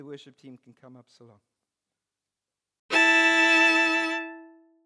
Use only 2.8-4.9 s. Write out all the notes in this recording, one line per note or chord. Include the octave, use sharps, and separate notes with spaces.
E4 A5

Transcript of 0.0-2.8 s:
worship team can come up so long.